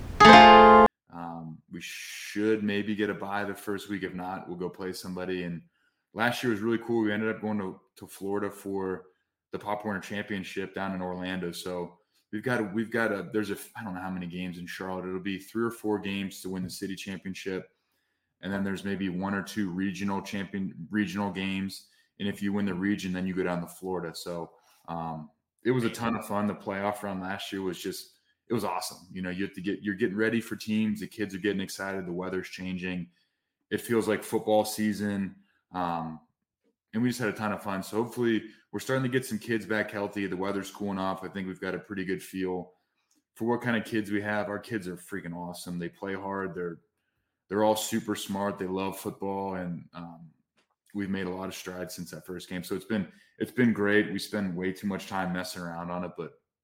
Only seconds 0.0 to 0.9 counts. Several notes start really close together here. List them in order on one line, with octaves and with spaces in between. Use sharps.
G#4 A3 C5 F4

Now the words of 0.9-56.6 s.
um, we should maybe get a bye the first week. If not, we'll go play somebody. And last year was really cool. We ended up going to, to Florida for the Pop Warner Championship down in Orlando. So we've got we've got a there's a I don't know how many games in Charlotte. It'll be three or four games to win the city championship, and then there's maybe one or two regional champion regional games. And if you win the region, then you go down to Florida. So um, it was a ton of fun. The playoff round last year was just it was awesome. You know, you have to get you're getting ready for teams. The kids are getting excited. The weather's changing. It feels like football season. Um, and we just had a ton of fun. So hopefully we're starting to get some kids back healthy. The weather's cooling off. I think we've got a pretty good feel for what kind of kids we have. Our kids are freaking awesome. They play hard. They're they're all super smart. They love football, and um, we've made a lot of strides since that first game. So it's been it's been great. We spend way too much time messing around on it, but